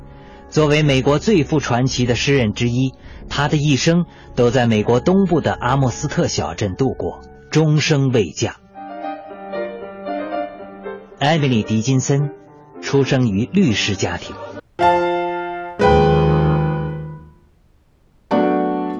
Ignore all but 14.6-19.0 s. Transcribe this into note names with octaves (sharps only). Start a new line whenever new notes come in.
F3 F5 A5
D#2 F3 G#3 B4 G5
F#3 A3 B3 D4 F#4 D5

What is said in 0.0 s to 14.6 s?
作为美国最富传奇的诗人之一，他的一生都在美国东部的阿莫斯特小镇度过，终生未嫁。艾米丽·狄金森出生于律师家庭。